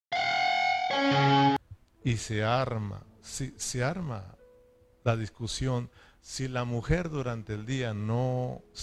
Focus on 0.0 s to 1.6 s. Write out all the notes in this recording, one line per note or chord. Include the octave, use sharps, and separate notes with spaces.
F5 F#5
C#5 G#5
C#3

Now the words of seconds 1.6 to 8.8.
Y se arma, se arma la discusión. Si la mujer durante el día no,